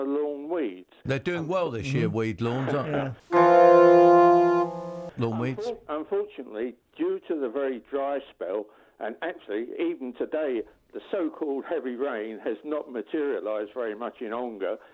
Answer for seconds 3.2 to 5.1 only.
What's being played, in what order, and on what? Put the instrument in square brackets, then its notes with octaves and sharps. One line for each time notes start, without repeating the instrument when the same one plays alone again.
[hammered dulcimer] E3 F3 [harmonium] F4